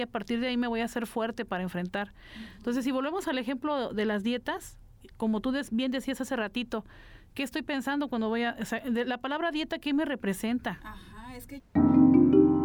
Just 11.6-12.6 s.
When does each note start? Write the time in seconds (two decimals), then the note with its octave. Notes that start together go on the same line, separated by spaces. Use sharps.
11.75 F2 C3 D#3 A#3 D4
11.94 C4 D#4
12.14 D4 F4
12.33 D#4 G4